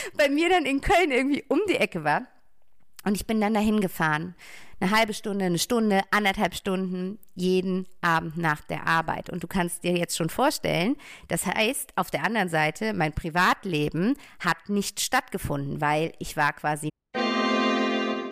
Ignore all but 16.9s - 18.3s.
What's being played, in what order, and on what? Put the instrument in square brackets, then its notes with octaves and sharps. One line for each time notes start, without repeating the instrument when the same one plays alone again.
[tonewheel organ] A3 C5 D#5 [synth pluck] B3 C4 [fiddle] F4 G4